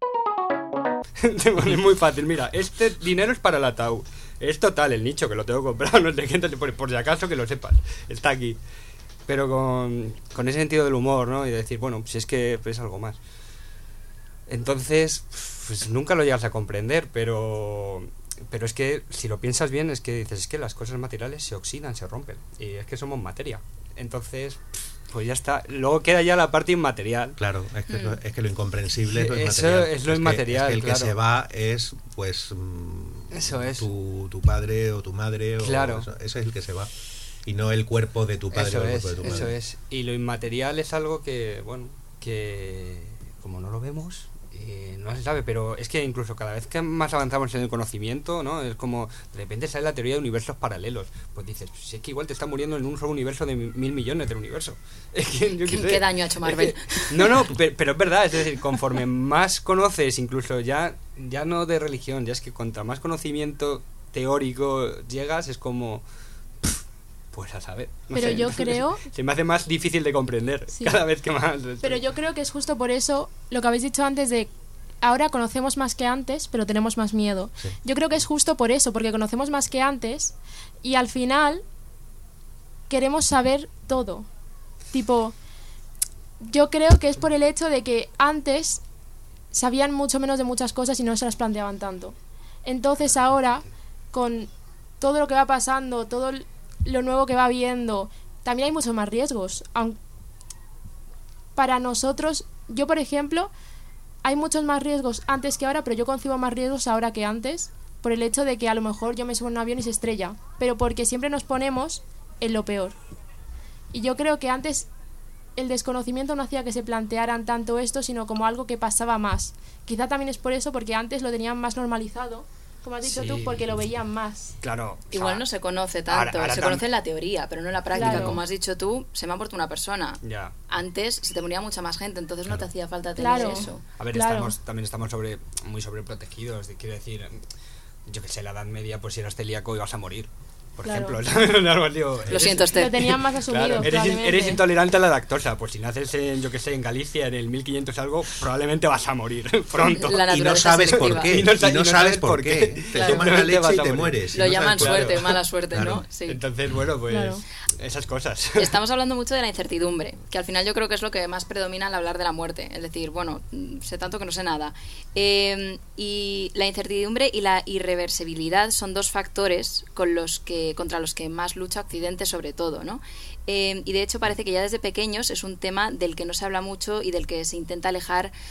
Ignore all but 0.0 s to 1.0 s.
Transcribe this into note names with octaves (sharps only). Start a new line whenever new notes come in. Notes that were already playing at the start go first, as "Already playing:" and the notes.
B4
A#4
G#4
F#4
C#3 C#4 E4
C#3 C#4
B3 D#4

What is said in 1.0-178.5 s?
es muy fácil, mira, este dinero es para el ataúd. Es total el nicho que lo tengo comprado, no sé qué, por, por si acaso que lo sepas, está aquí. Pero con, con ese sentido del humor, ¿no? Y decir, bueno, si es que es algo más. Entonces, pues nunca lo llegas a comprender, pero pero es que si lo piensas bien es que dices es que las cosas materiales se oxidan, se rompen y es que somos materia. Entonces, pues ya está. Luego queda ya la parte inmaterial. Claro, es que, mm. es, que lo incomprensible es lo Eso inmaterial. es lo inmaterial. Que, es que el claro. que se va es, pues, eso es. Tu, tu padre o tu madre. Claro. O eso, ese es el que se va. Y no el cuerpo de tu padre eso o el es, cuerpo de tu madre. Eso es. Y lo inmaterial es algo que, bueno, que como no lo vemos, eh, no se sabe, pero es que incluso cada vez que más avanzamos en el conocimiento, ¿no? Es como, de repente sale la teoría de universos paralelos. Pues dices, si es que igual te está muriendo en un solo universo de mil millones del universo. Es que, yo ¿Qué, sé, ¿Qué, daño ha hecho Marvel? Es que, no, no, pero, pero, es verdad, es decir, conforme más conoces, incluso ya, ya no de religión, ya es que contra más conocimiento teórico llegas, es como pues a saber. No pero sé, yo creo... Se me hace más difícil de comprender sí. cada vez que más... Pero yo creo que es justo por eso lo que habéis dicho antes de... Ahora conocemos más que antes, pero tenemos más miedo. Sí. Yo creo que es justo por eso, porque conocemos más que antes y al final queremos saber todo. Tipo, yo creo que es por el hecho de que antes sabían mucho menos de muchas cosas y no se las planteaban tanto. Entonces ahora, con todo lo que va pasando, todo lo nuevo que va viendo, también hay muchos más riesgos. Para nosotros, yo por ejemplo, hay muchos más riesgos antes que ahora, pero yo concibo más riesgos ahora que antes, por el hecho de que a lo mejor yo me subo en un avión y se estrella, pero porque siempre nos ponemos en lo peor. Y yo creo que antes el desconocimiento no hacía que se plantearan tanto esto, sino como algo que pasaba más. Quizá también es por eso, porque antes lo tenían más normalizado como has dicho sí. tú, porque lo veían más. Claro. Igual no se conoce tanto, ahora, ahora se conoce en la teoría, pero no en la práctica. Claro. Como has dicho tú, se me ha muerto una persona. Ya. Antes se te moría mucha más gente, entonces claro. no te hacía falta tener claro. eso. A ver, estamos, también estamos sobre, muy sobreprotegidos. Quiero decir, yo que sé, la Edad Media, pues si eras celíaco ibas a morir por claro. ejemplo. Digo, Lo siento, Esther. Lo tenían más asumido. Claro, eres, eres, intolerante a la lactosa. Pues si naces en, yo que sé, en Galicia en el 1500 algo, probablemente vas a morir pronto. y no sabes por qué. Y no, y no sabes por qué. Te claro. tomas la leche y te mueres. Lo no llaman suerte, claro. mala suerte, ¿no? Sí. Entonces, bueno, pues esas cosas. Estamos hablando mucho de la incertidumbre, que al final yo creo que es lo que más predomina al hablar de la muerte. Es decir, bueno, sé tanto que no sé nada. Eh, y la incertidumbre y la irreversibilidad son dos factores con los que, contra los que más lucha Occidente sobre todo, ¿no? Eh, y de hecho parece que ya desde pequeños es un tema del que no se habla mucho y del que se intenta alejar